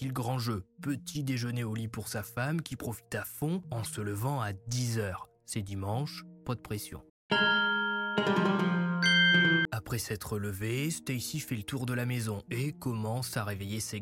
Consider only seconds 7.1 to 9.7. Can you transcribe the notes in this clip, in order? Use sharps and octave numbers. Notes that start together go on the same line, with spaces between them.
G#3 A#5 F6 G#6 E7 G7
G#3
G3
F3
G3
F3
G6 C7 G7
F3
E3